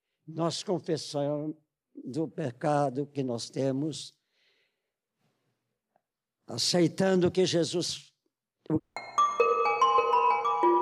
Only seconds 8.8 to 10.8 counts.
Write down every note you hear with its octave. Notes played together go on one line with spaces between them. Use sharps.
G5
D6
A#4
G#5
C6
A#4
B5
G#5
D6
F4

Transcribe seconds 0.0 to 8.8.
nós confessamos do pecado que nós temos, aceitando que Jesus